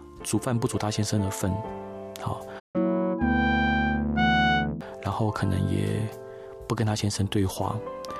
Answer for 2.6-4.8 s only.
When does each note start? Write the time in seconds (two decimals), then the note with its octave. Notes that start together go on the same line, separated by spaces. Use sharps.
2.75 F#3 A#3 E4
3.21 D2 B3 G5
4.18 E3 A3 F#5